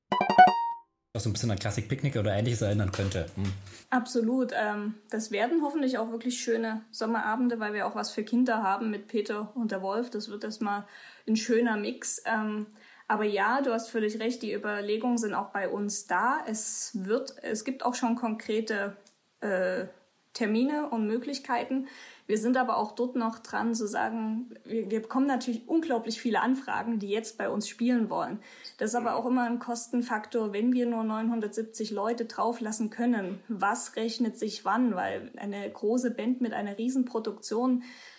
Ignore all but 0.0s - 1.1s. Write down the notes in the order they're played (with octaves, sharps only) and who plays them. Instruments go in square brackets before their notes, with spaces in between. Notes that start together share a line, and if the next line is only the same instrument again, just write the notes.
[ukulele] B5
G5
A#5
F#5
A#5